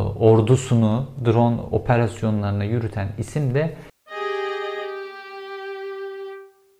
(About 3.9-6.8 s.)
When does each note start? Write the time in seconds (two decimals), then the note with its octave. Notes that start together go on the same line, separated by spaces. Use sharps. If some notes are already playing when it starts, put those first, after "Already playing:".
4.09 G4 G#4 D#5
4.79 G4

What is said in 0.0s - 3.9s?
ordusunu, drone operasyonlarını yürüten isim de